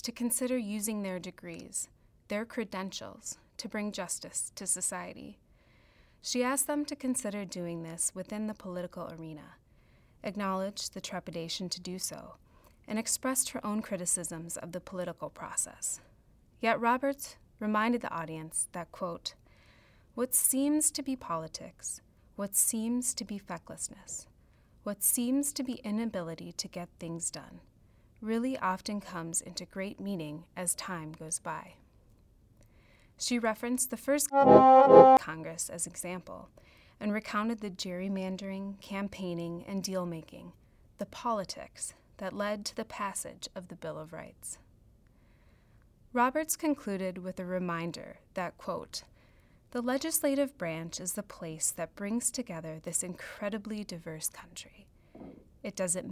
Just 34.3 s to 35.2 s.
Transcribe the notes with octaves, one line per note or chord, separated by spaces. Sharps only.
C#4
F2 C3 E3 G#3 C4
C#4
F2 C3 E3 G#3 C4